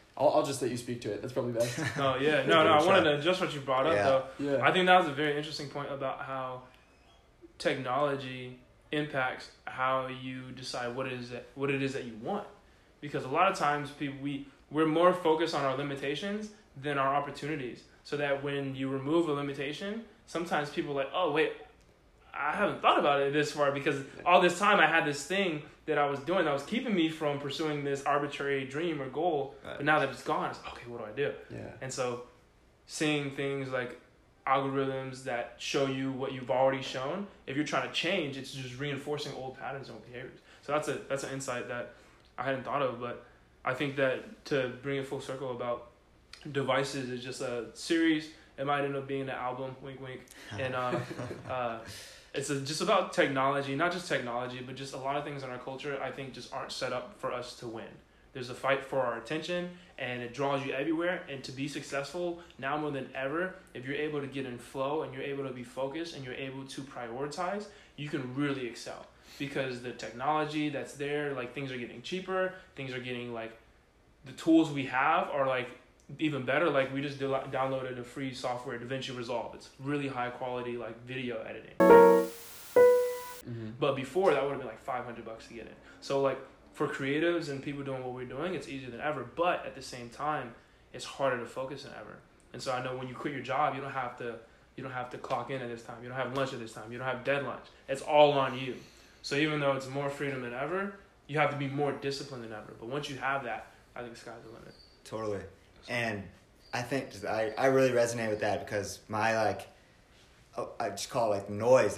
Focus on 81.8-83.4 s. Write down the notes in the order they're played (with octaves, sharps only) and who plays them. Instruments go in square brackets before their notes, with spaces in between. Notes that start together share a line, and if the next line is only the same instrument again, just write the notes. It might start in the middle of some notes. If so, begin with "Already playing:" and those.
Already playing: [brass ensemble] F#3 B3 E4 A4 C#5
[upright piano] A#4
B4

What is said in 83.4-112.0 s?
Mm-hmm. But before that would have been like 500 bucks to get in. So like for creatives and people doing what we're doing, it's easier than ever. But at the same time, it's harder to focus than ever. And so I know when you quit your job, you don't have to you don't have to clock in at this time. You don't have lunch at this time. You don't have deadlines. It's all on you. So even though it's more freedom than ever, you have to be more disciplined than ever. But once you have that, I think sky's the limit. Totally. And I think just, I, I really resonate with that because my like oh, I just call it like noise.